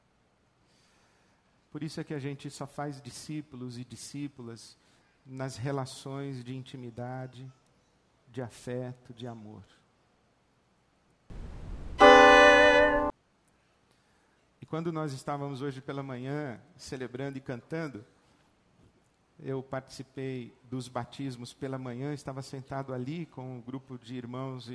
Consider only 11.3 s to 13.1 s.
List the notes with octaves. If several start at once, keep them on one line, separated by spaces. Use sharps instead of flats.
C4 D4 G#4 B4 D5